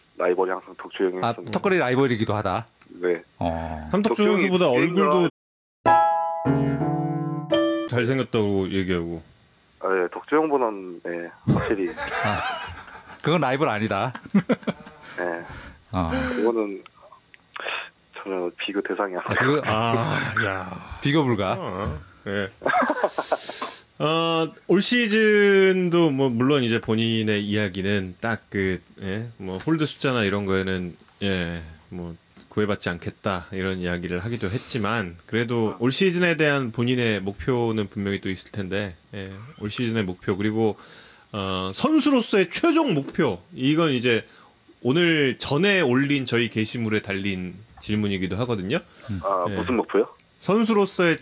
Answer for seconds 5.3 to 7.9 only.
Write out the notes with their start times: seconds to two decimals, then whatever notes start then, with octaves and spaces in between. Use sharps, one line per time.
5.86 E5 G#5 B5
6.45 D#2 C#3
6.80 D3 E3
7.50 E4 D5 G7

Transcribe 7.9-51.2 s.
잘생겼다고 얘기하고. 아, 예, 덕주형보다는 예, 확실히 그건 라이벌 아니다. 예. 어. 그거는 전혀 비교 대상이 아. 비교 아, 야. 비교 불가. 어, 예. 어, 올 시즌도 뭐 물론 이제 본인의 이야기는 딱그 예, 뭐 홀드 숫자나 이런 거에는 예, 뭐 구애받지 않겠다 이런 이야기를 하기도 했지만 그래도 올 시즌에 대한 본인의 목표는 분명히 또 있을 텐데 예, 올 시즌의 목표 그리고 어, 선수로서의 최종 목표 이건 이제 오늘 전에 올린 저희 게시물에 달린 질문이기도 하거든요. 아, 예. 무슨 목표요? 선수로서의